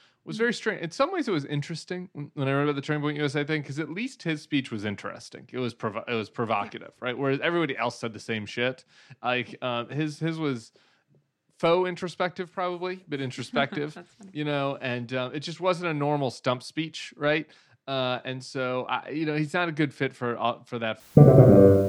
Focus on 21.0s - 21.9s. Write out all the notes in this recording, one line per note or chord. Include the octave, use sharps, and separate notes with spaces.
D3
C3
B2
G2